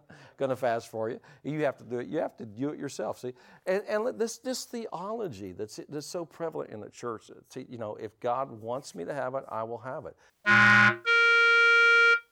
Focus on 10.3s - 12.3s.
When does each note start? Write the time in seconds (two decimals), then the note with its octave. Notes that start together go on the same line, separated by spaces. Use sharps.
10.46 A#2 G#3
11.06 A#4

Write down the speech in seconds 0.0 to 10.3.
going to fast for you. You have to do it. You have to do it yourself. See, and, and this this theology that's that's so prevalent in the church. You know, if God wants me to have it, I will have it.